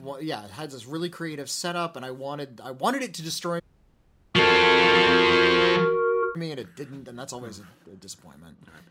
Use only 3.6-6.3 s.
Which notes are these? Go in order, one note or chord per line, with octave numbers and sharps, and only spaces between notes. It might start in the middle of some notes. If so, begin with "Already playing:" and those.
F3 F#4 A4 A#4